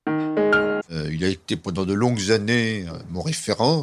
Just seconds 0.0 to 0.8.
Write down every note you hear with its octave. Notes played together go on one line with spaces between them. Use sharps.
D#3
G#3
F6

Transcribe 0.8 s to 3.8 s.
Euh, il a été pendant de longues années euh, mon référent.